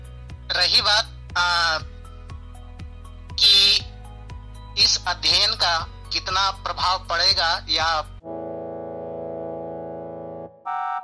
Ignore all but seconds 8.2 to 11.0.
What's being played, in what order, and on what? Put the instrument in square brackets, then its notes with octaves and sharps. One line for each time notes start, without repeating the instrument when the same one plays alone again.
[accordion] E2 A2 E3
F#5 G5 A#5 D6 E6